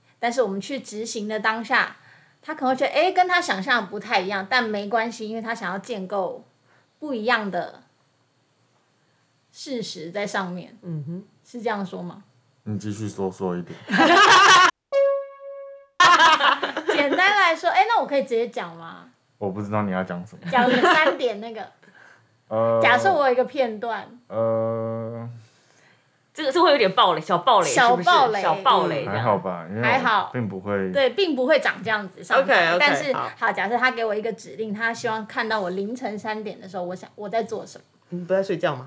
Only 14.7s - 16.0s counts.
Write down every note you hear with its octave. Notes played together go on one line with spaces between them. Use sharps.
C#5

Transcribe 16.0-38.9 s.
简单来说，哎，那我可以直接讲吗？我不知道你要讲什么。讲个三点那个，呃，假设我有一个片段，呃这个是会有点暴雷，小暴雷，小暴雷小暴雷。还好吧，还好我并不会。对，并不会长这样子上 OK，OK，但是好假设他给我一个指令，他希望看到我凌晨三点的时候，我想我在做什么，你不在睡觉吗？